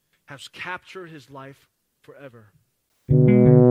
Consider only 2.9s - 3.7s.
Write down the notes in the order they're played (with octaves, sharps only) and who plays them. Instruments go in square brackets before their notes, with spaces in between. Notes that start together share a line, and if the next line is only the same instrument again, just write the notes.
[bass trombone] B2 [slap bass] D3
[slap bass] G#3
D3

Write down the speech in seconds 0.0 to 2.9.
has captured his life forever